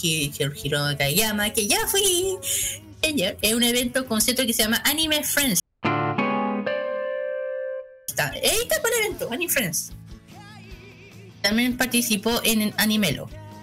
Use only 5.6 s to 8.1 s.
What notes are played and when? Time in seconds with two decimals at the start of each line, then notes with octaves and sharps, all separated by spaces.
5.85 A2 D3 D4 F4 F#4
6.18 G#3 B3 C#4 G4 C#5 G#5
6.66 C5 D5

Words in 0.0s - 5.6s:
Hi- Hi- Hiro Kageyama, que ya fui ayer, es un evento, concierto que se llama Anime Friends.